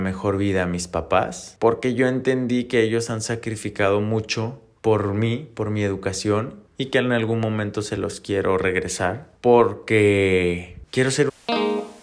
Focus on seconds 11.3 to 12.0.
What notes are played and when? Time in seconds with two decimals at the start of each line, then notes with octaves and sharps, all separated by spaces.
11.49 A#3
11.52 D#4
11.56 G#3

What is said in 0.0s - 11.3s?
mejor vida a mis papás, porque yo entendí que ellos han sacrificado mucho por mí, por mi educación, y que en algún momento se los quiero regresar, porque quiero ser